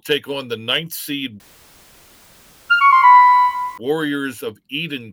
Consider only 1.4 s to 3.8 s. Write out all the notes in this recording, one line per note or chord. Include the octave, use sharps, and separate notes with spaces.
F6
C#6
C6
B5